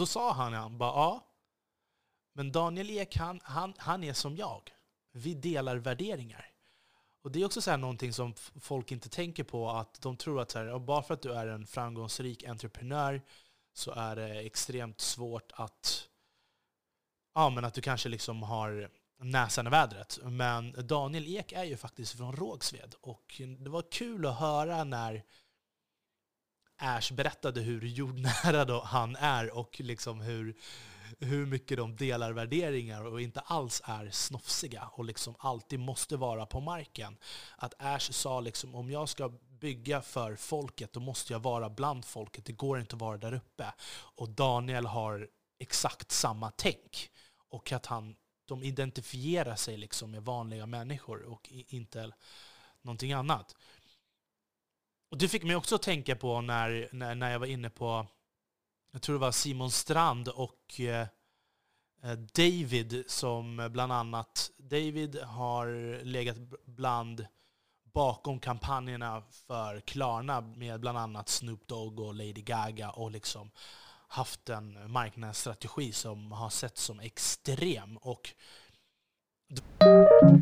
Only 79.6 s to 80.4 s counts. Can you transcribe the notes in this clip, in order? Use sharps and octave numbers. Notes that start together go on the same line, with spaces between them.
F#3 G4 D#5
A#4 D5
D3 F3 C#4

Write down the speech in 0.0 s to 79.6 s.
då sa han, han bara, ja, men Daniel Ek, han, han, han är som jag. Vi delar värderingar. Och Det är också så här någonting som folk inte tänker på, att de tror att så här, bara för att du är en framgångsrik entreprenör så är det extremt svårt att, ja, men att du kanske liksom har näsan i vädret. Men Daniel Ek är ju faktiskt från Rågsved och det var kul att höra när Ash berättade hur jordnära han är och liksom hur, hur mycket de delar värderingar och inte alls är snofsiga och liksom alltid måste vara på marken. Att Ash sa liksom om jag ska bygga för folket då måste jag vara bland folket, det går inte att vara där uppe. Och Daniel har exakt samma tänk. Och att han de identifierar sig liksom med vanliga människor och inte någonting annat. Och Det fick mig också att tänka på när, när, när jag var inne på, jag tror det var Simon Strand och eh, eh David som bland annat, David har legat bland bakom kampanjerna för Klarna med bland annat Snoop Dogg och Lady Gaga och liksom haft en marknadsstrategi som har sett som extrem. Och det